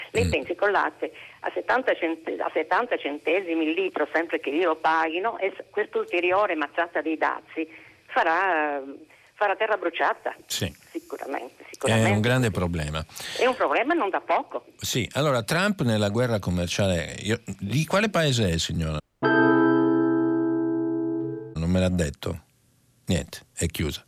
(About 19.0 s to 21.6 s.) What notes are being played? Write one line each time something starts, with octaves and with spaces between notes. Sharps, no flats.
C3 E4 G#4 A4 G6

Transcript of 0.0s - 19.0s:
Lei mm. pensi con latte a 70, cent- a 70 centesimi il litro, sempre che io lo paghino, e quest'ulteriore mazzata dei dazi farà farà terra bruciata. Sì. Sicuramente, sicuramente. È un grande problema. È un problema non da poco. Sì, allora Trump nella guerra commerciale, io, di quale paese è signora?